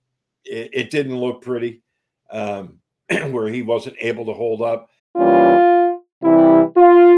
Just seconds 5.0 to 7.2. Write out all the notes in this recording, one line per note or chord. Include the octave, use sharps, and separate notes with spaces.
E3 G3 A#3 C#4 F4
C3 E3 G3 E4
F4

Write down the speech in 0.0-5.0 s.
it, it, didn't look pretty, um, where he wasn't able to hold up.